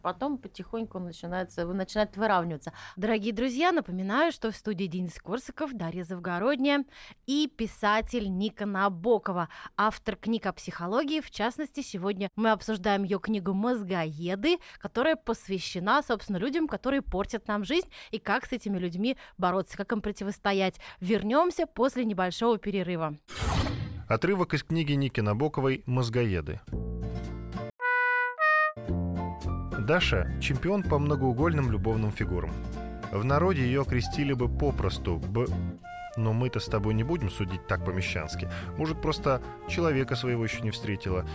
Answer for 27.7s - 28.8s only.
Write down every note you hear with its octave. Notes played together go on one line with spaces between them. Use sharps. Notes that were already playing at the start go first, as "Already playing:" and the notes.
B4
D#5